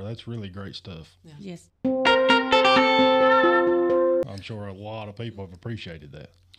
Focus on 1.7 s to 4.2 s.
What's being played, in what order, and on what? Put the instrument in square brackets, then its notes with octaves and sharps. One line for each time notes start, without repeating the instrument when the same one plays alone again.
[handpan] C4
[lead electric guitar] A#4 [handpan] C5
[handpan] C4 [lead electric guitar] A#4
[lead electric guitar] A4 [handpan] C5
[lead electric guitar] G4
[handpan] C4 [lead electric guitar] A4
[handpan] C4
C5
F4
F4
C5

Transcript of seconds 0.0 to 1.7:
That's really great stuff. yes.